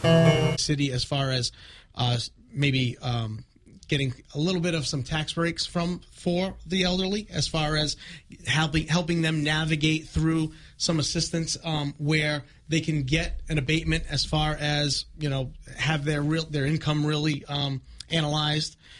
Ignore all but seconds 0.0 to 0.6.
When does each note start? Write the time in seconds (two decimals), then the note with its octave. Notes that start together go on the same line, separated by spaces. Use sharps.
0.04 B2 E3
0.20 C3
0.25 D#3
0.35 C3